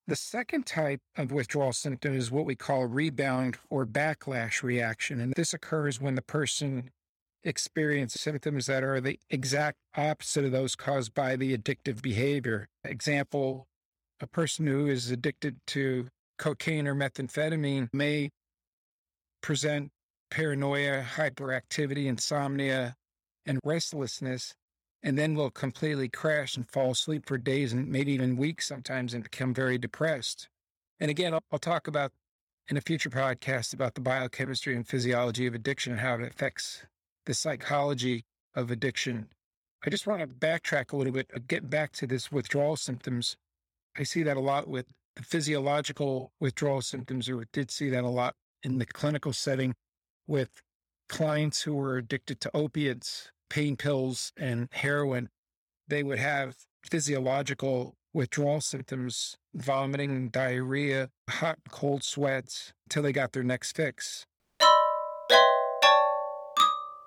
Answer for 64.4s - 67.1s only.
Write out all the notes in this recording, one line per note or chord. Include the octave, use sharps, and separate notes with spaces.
D5 D#5 B5 C6 E6
B4 C#5 D#5 E5 G5 C6
C#5 D5 G5 A5 C#6
D6 D#6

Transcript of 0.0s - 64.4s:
The second type of withdrawal symptom is what we call rebound or backlash reaction. And this occurs when the person experiences symptoms that are the exact opposite of those caused by the addictive behavior. Example, a person who is addicted to cocaine or methamphetamine may present paranoia, hyperactivity, insomnia, and restlessness and then will completely crash and fall asleep for days and maybe even weeks sometimes and become very depressed. And again, I'll, I'll talk about in a future podcast about the biochemistry and physiology of addiction and how it affects the psychology of addiction. I just want to backtrack a little bit, uh, get back to this withdrawal symptoms. I see that a lot with the physiological withdrawal symptoms, or did see that a lot in the clinical setting with clients who were addicted to opiates pain pills and heroin, they would have physiological withdrawal symptoms, vomiting, diarrhea, hot, cold sweats until they got their next fix.